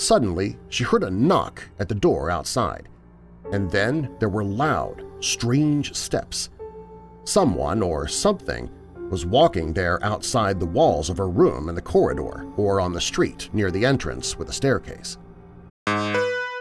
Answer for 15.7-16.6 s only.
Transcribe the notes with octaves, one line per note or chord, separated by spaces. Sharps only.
G#2
B4